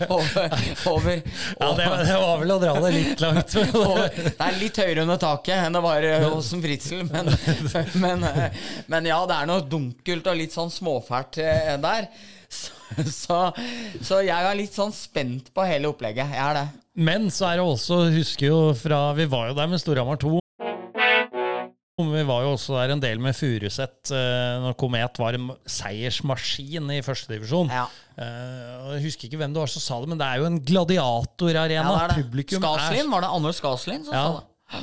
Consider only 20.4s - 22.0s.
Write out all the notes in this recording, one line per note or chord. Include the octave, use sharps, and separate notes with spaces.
A#2 F#3 G#3 A#3
A3 B3
B2 F#3